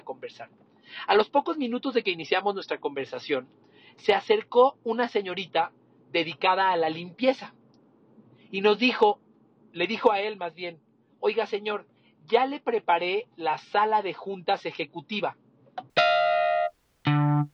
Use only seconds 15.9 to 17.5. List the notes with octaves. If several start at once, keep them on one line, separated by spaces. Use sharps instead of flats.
D#5 F5
D3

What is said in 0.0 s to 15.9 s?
conversar. A los pocos minutos de que iniciamos nuestra conversación, se acercó una señorita dedicada a la limpieza y nos dijo, le dijo a él más bien, oiga señor, ya le preparé la sala de juntas ejecutiva.